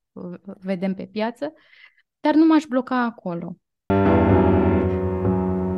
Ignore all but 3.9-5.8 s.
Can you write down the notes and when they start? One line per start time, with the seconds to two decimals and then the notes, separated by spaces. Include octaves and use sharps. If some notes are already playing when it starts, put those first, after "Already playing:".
Already playing: G2 G3
4.05 E2 E3
4.29 F#2 F#3
5.25 F#2 F#3